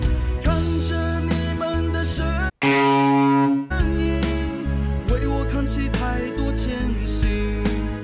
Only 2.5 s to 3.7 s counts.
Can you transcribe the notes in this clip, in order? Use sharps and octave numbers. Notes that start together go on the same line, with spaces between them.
C#3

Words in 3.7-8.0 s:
影，为我扛起太多艰辛，